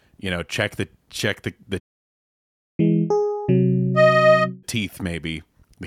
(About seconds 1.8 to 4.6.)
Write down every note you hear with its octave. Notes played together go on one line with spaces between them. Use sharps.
E3 G#3
G#4
C3 F#3
D#5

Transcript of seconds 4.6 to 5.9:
teeth maybe, the